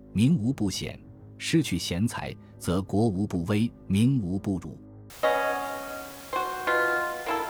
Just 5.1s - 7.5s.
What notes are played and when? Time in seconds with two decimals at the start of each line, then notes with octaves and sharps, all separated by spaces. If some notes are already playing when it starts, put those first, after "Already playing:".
5.23 B3 C#4 D#5
6.33 F#4 C5
6.67 B2 F4
7.26 A#3 E4 A4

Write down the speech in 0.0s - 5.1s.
民无不险；失去贤才，则国无不危，民无不辱。